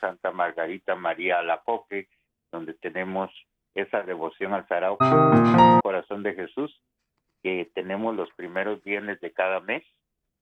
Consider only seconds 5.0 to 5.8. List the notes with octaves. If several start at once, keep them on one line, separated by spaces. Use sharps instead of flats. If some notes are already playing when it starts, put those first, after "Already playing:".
Already playing: C3 D#6
D#3
A#2
F3 A#5